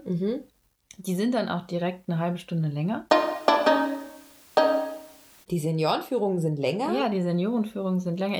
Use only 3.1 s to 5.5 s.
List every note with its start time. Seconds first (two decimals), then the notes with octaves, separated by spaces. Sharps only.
3.11 D#4 F4
3.48 D4 E4
3.66 C#4 D#4
4.57 C#4 D#4